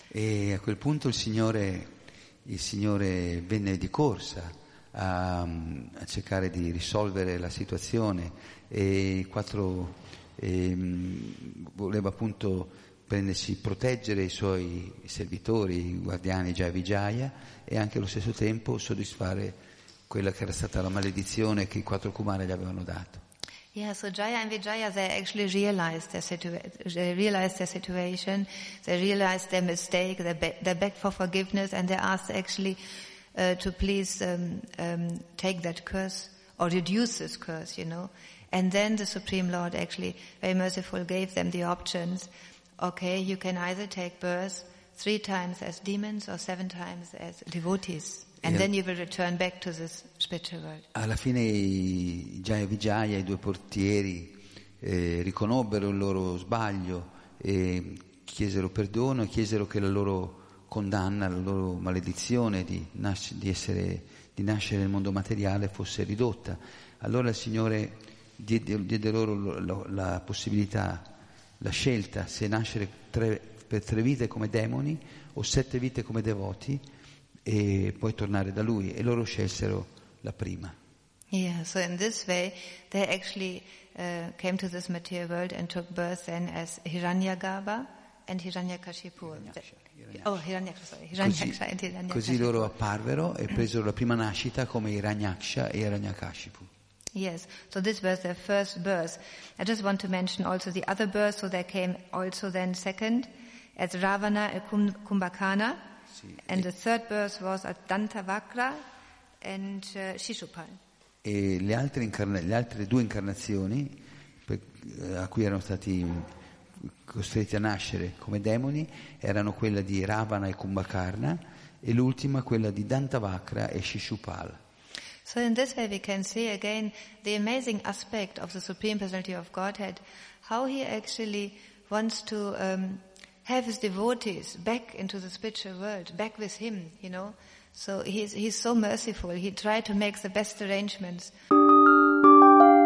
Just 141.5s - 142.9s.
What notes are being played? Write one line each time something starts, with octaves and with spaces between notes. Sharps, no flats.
D4 G4 D#6
D#6
F6
D4 G4 D6
G5
F5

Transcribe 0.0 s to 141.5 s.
E a quel punto il Signore, il Signore venne di corsa a, a cercare di risolvere la situazione e quattro ehm, voleva appunto prendersi, proteggere i suoi servitori, i guardiani Jaya Vijaya e anche allo stesso tempo soddisfare quella che era stata la maledizione che i quattro Kumara gli avevano dato. Yeah, so Jaya and Vijaya, they actually realized their, situa- they realized their situation, they realized their mistake, they, be- they begged for forgiveness and they asked actually uh, to please um, um, take that curse or reduce this curse, you know. And then the Supreme Lord actually, very merciful, gave them the options. Okay, you can either take birth three times as demons or seven times as devotees. Alla fine i Jaya Vijaya, i due portieri, eh, riconobbero il loro sbaglio e chiesero perdono e chiesero che la loro condanna, la loro maledizione di, nasc- di essere- di nascere nel mondo materiale fosse ridotta. Allora il Signore diede, diede loro lo- lo- la possibilità, la scelta se nascere tre- per tre vite come demoni o sette vite come devoti e poi tornare da Lui e loro scelsero la prima. Yeah, so in this way, they actually uh, came to this material world and took birth then as Hiranyagarbha and Hiranyakashipu. Oh, Hiranyaksha, sorry. Hiranyaksha and Così, Hiranyakashipu. così loro apparvero e presero la prima nascita come Hiranyaksha e Hiranyakashipu. Yes, so this was their first birth. I just want to mention also the other birth, so they came also then second as Ravana and Kum- And the third birth was at Dantavakra and uh, Shishupal. E le altre, incarna- le altre due incarnazioni per- eh, a cui erano stati costretti a nascere come demoni erano quella di Ravana e Kumbhakarna e l'ultima quella di Dantavakra e Shishupal. So in this way we can see again the amazing aspect of the Supreme Personality of Godhead, how he actually wants to um, have his devotees back into the spiritual world, back with him, you know. So he's, he's so merciful. He tried to make the best arrangements